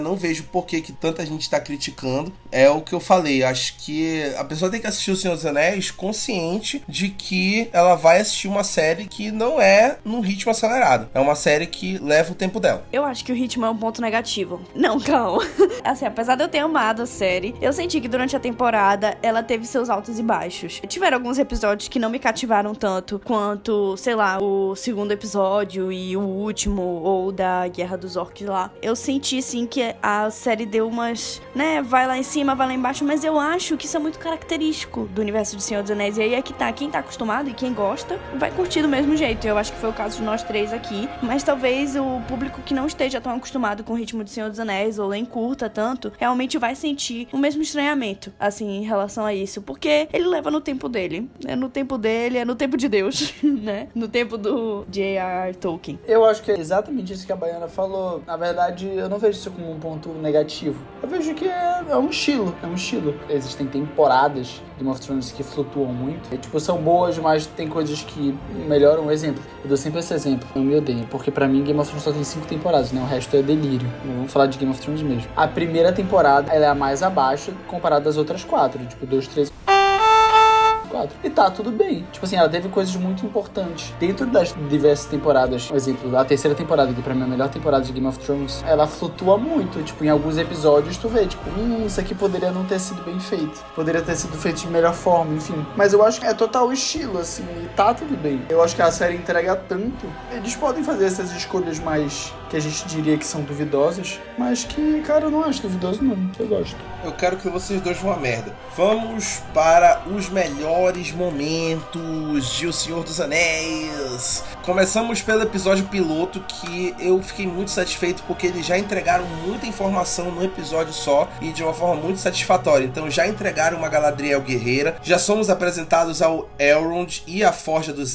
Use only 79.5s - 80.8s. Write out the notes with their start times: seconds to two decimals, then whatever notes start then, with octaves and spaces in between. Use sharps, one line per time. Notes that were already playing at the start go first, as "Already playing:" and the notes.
79.68 G4
80.00 A4
80.32 A4